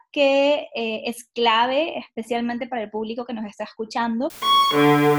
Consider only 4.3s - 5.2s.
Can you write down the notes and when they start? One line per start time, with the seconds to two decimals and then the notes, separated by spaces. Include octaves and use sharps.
4.43 C#6
4.74 D3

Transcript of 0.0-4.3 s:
que eh, es clave, especialmente para el público que nos está escuchando,